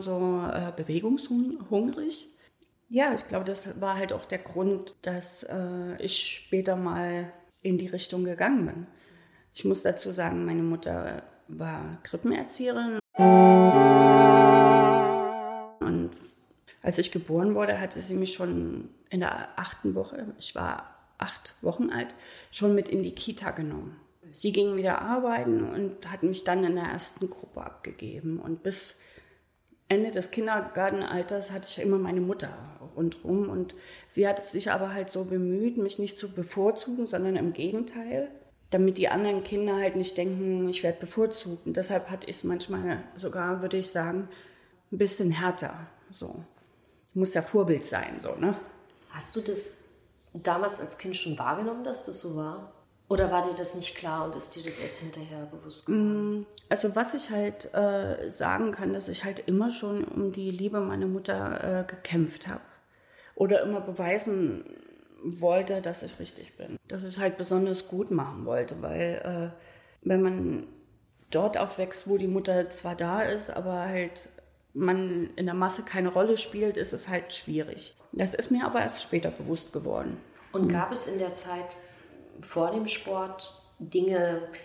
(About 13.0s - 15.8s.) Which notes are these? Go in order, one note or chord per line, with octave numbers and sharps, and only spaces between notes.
F#3 A3 F#5 G5
C#3 G4